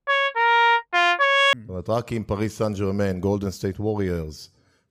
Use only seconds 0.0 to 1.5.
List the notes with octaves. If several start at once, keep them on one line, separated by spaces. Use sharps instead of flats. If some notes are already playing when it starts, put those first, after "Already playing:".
C#5
A#4
F4
C#5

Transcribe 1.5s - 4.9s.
זאת אומרת, רק אם פריס סן ג'רמן, גולדן סטייט ווריורס,